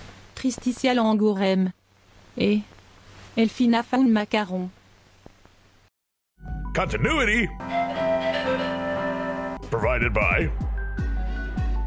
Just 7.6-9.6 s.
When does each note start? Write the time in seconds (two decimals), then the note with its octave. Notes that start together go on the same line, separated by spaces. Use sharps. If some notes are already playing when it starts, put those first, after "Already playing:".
Already playing: F2 C3 G3 C4
7.70 F5
7.88 D5
7.94 F2 C3 G3 C4 E5
8.20 E5
8.32 D5
8.44 F2 C3 G3 C4 C5
8.57 D5
8.93 F2 C3 G3 C4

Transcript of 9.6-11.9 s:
provided by